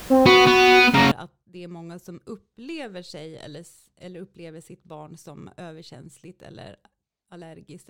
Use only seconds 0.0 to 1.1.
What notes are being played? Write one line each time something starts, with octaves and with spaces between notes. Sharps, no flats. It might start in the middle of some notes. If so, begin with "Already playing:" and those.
C4
B3 F#4
B3
C#3 F#3 A#5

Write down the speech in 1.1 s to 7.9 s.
att det är många som upplever sig eller, eller upplever sitt barn som överkänsligt eller allergiskt